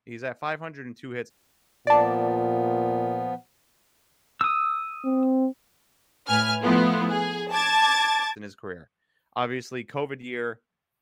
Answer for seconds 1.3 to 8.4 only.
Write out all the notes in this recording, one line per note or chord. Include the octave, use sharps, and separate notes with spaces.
A#2 F3 B3 D5 A5
D#6 E6
C4
A2 B4 G#5 F6
F3 A3 B3 E4 F4
G#4
A5 D6 G#6 A6